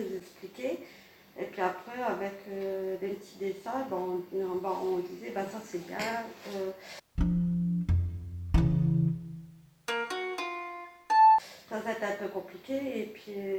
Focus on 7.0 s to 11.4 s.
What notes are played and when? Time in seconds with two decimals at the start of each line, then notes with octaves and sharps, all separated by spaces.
7.18 F3 D4
7.89 F2
8.54 C#3 E3
9.88 A#3
10.10 F#4
10.38 F4
11.10 A5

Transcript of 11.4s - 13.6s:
ça va être un peu compliqué, et puis